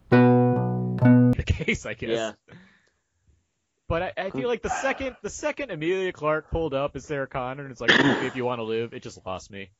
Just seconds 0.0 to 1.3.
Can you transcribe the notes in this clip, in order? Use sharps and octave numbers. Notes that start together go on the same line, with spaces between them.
B2 B3 F#4 B4
B1
B2 B3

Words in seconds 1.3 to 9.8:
the case, I guess. Yeah. But I, I feel like the second the second Emilia Clarke pulled up as Sarah Connor and it's like if you want to live, it just lost me.